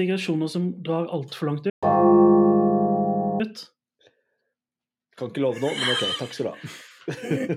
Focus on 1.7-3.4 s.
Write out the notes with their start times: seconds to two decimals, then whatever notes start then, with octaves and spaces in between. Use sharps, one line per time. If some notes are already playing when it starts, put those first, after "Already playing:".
1.82 G#2 D#3 G3 F4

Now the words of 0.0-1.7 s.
digresjoner som drar altfor langt